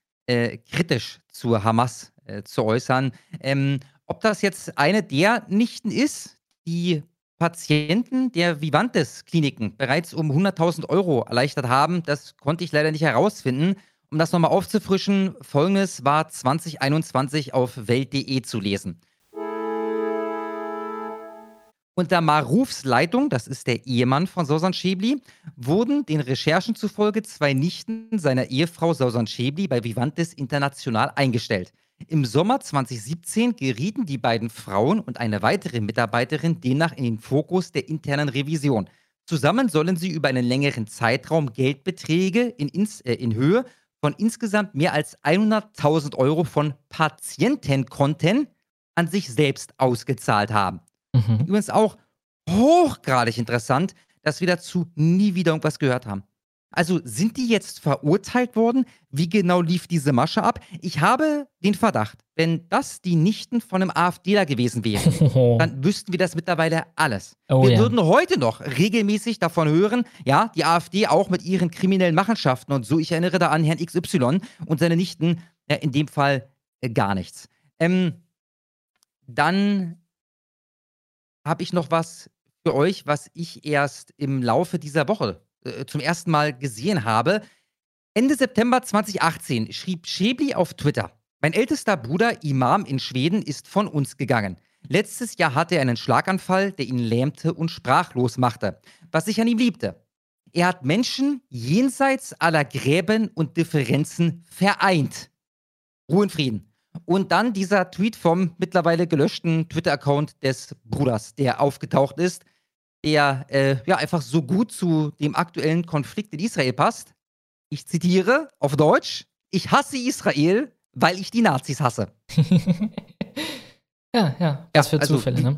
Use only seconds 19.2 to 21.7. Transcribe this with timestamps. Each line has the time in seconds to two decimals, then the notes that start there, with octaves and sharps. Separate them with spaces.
19.35 A3 E4 G#4 A4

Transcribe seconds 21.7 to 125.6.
Unter Marufs Leitung, das ist der Ehemann von Sausan Schäbli, wurden den Recherchen zufolge zwei Nichten seiner Ehefrau Sausan Schäbli bei Vivantes International eingestellt. Im Sommer 2017 gerieten die beiden Frauen und eine weitere Mitarbeiterin demnach in den Fokus der internen Revision. Zusammen sollen sie über einen längeren Zeitraum Geldbeträge in, ins, äh, in Höhe von insgesamt mehr als 100.000 Euro von Patientenkonten an sich selbst ausgezahlt haben. Mhm. Übrigens auch hochgradig interessant, dass wir dazu nie wieder irgendwas gehört haben. Also sind die jetzt verurteilt worden? Wie genau lief diese Masche ab? Ich habe den Verdacht, wenn das die Nichten von einem AfDler gewesen wären, dann wüssten wir das mittlerweile alles. Oh wir ja. würden heute noch regelmäßig davon hören, ja, die AfD auch mit ihren kriminellen Machenschaften und so. Ich erinnere da an Herrn XY und seine Nichten, ja, in dem Fall äh, gar nichts. Ähm, dann habe ich noch was für euch, was ich erst im Laufe dieser Woche äh, zum ersten Mal gesehen habe. Ende September 2018 schrieb Schäbli auf Twitter: Mein ältester Bruder, Imam in Schweden, ist von uns gegangen. Letztes Jahr hatte er einen Schlaganfall, der ihn lähmte und sprachlos machte, was ich an ihm liebte. Er hat Menschen jenseits aller Gräben und Differenzen vereint. Ruhe und Frieden. Und dann dieser Tweet vom mittlerweile gelöschten Twitter-Account des Bruders, der aufgetaucht ist, der äh, ja einfach so gut zu dem aktuellen Konflikt in Israel passt. Ich zitiere auf Deutsch: Ich hasse Israel, weil ich die Nazis hasse. Ja, ja, was für also, Zufälle, wie, ne?